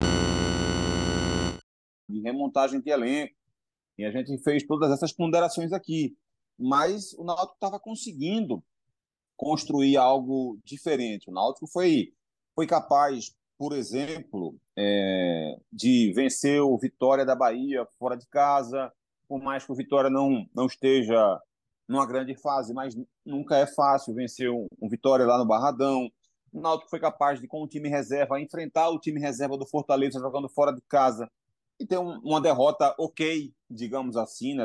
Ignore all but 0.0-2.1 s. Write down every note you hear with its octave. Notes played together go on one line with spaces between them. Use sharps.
B1 F2 F#6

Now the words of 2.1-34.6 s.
de remontagem de elenco. E a gente fez todas essas ponderações aqui mas o Náutico estava conseguindo construir algo diferente. O Náutico foi, foi capaz, por exemplo, é, de vencer o Vitória da Bahia fora de casa, por mais que o Vitória não, não esteja numa grande fase, mas nunca é fácil vencer um, um Vitória lá no Barradão. O Náutico foi capaz de, com o time reserva, enfrentar o time reserva do Fortaleza jogando fora de casa e ter um, uma derrota ok, digamos assim, né?